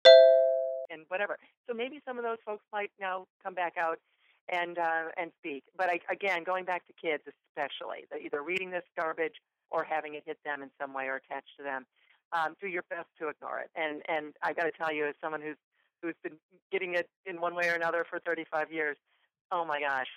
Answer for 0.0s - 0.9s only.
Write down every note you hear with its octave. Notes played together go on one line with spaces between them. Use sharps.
C5 E5